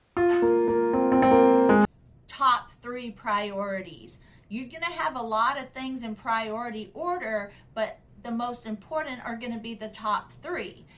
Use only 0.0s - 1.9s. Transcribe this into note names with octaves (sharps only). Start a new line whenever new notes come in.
F4
A#3
A#3
C4
C4
C4
A#3
G#3